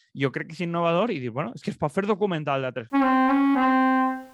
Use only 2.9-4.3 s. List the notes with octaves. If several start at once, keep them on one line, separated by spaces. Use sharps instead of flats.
C#4
C4
C#4
C4